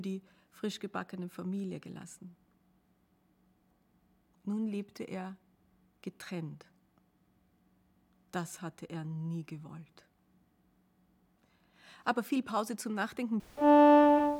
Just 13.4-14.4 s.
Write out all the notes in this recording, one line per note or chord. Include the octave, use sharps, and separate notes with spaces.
D4